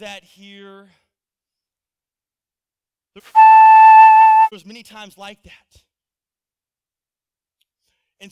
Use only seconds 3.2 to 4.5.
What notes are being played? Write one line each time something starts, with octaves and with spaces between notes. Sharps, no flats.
A5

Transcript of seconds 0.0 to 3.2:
that here. There